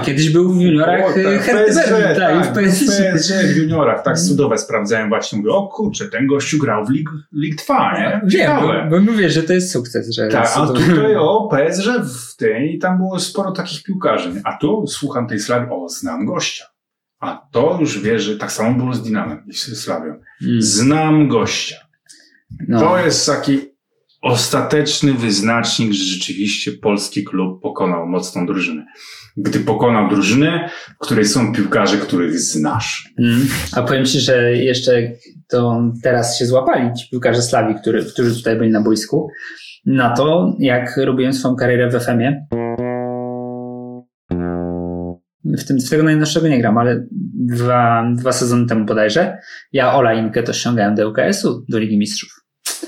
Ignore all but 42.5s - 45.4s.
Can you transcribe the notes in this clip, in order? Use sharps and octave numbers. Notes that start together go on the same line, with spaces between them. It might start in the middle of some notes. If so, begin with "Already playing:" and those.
A#2
B2
F2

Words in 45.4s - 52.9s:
W tym, w tego najnowszego nie gram, ale dwa, dwa sezony temu bodajże. Ja Ola Inkę to ściągałem do UKS-u, do Ligi Mistrzów.